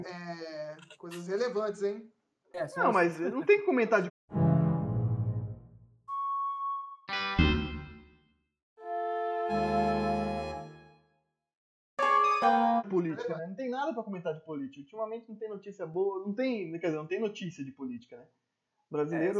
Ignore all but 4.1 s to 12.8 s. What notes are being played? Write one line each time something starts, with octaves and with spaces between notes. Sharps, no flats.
G2 C#3 E3 G3 G#3
A#1 G#2
C#6
G3 B4 G5
D2 C5
F4 A4
D#2 G#3 G#5
G#4 C#5 D5
D#6
A#3 B4 G5